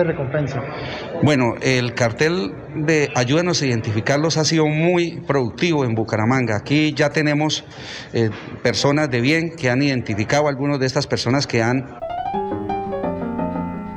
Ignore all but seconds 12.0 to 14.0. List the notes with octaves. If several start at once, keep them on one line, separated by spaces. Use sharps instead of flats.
E5
F5
F#5
G5
G3 G#5
G#2
G3 G5
G3
C#5
F2 D5
A#3
F2 D#5
F2
G#3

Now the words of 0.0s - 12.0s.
recompensa. Bueno, el cartel de ayúdenos a identificarlos ha sido muy productivo en Bucaramanga. Aquí ya tenemos eh, personas de bien que han identificado a algunas de estas personas que han